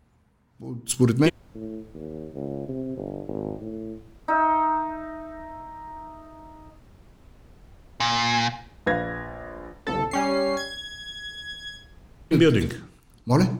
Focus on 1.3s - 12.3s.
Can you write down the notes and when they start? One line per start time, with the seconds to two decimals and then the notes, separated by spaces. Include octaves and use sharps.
1.54 A2
1.94 D#2
2.34 C#2
2.68 C3
2.97 G1
3.28 G#1
3.61 A2
4.28 D#4 E5
8.00 A#2
8.86 A#1 B4 F5 G#6 A#6
9.87 G1 C2 A4
10.11 G3 C#4 C7
10.57 G#6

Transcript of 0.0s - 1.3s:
Според мен...